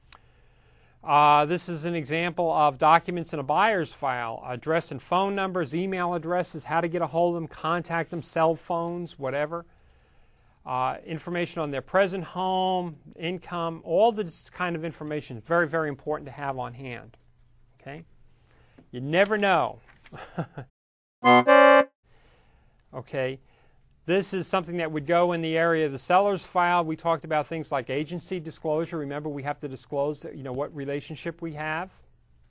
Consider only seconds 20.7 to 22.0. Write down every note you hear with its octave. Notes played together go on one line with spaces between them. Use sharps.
B2 B3 C6
C#4 C5 D5